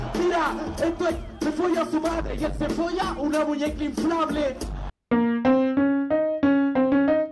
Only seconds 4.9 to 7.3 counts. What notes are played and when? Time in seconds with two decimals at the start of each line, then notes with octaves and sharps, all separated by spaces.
5.11 A#3
5.45 C4
5.77 C#4
6.10 D#4
6.43 C#4
6.75 C4
6.92 C#4
7.08 D#4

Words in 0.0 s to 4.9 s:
Mira, esto es, me folla a su madre y él se folla una muñeca inflable.